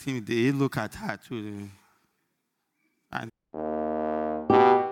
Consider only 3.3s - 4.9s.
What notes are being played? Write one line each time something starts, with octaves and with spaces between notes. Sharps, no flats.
D#2
B2 G4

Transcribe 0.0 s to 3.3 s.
him, they look at her too. And